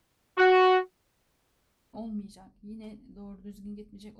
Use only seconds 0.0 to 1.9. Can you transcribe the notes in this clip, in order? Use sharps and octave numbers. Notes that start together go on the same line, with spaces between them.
F#4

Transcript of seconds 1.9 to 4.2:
olmayacak, yine doğru düzgün gitmeyecek